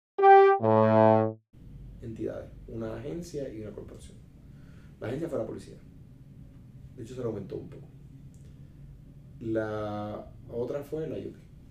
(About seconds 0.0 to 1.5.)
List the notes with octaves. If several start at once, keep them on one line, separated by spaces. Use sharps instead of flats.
G4
A2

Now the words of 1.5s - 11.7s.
entidades, una agencia y una corporación. La agencia fue la policía. De hecho, se lo aumentó un poco. La otra fue la UPI,